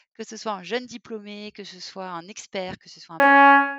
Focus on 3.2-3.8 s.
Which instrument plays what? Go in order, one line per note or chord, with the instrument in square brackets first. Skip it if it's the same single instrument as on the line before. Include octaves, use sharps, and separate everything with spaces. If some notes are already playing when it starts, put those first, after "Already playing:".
Already playing: [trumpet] C#4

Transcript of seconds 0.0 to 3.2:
que ce soit un jeune diplômé, que ce soit un expert, que ce soit un